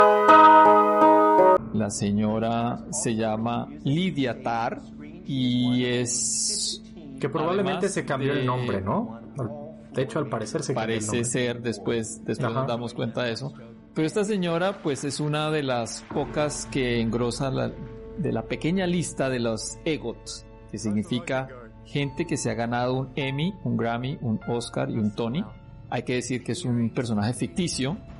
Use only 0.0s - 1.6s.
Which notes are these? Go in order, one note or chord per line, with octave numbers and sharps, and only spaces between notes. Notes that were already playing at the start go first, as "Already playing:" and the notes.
Already playing: G#3 B4 D#5
D#4 B4 D#5
G#3
D#4
F#3